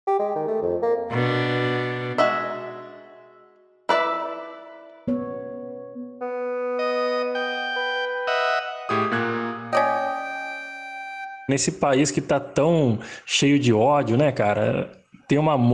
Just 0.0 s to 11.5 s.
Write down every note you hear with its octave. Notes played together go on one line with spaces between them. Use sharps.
G4
G#3
D#3
A3
F2
A#3
B2 D4
G#3 F#4 D#5 E5
E4 B4 D5 E5
B3 C#5
B3
D#5
G5
B4
D#5 E5 F#5
A2 G4 G#4 D#6
A#2 A#3 F#6 G#6
C#4 D5 D#5 G5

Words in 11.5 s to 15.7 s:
Nesse país que tá tão cheio de ódio, né, cara? Tem uma